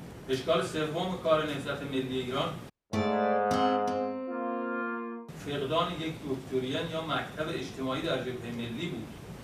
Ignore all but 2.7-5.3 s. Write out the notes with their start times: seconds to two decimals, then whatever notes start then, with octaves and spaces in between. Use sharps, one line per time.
2.93 G#2 A3 D5
3.51 C4 F#5
3.87 C4
4.29 A#3 F4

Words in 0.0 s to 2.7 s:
اشکال سوم کار نهضت ملی ایران